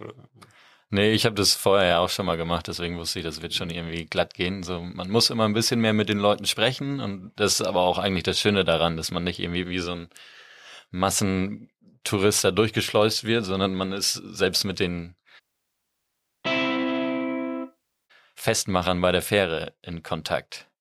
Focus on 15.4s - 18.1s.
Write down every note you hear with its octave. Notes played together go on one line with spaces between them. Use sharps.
C4 E4 E5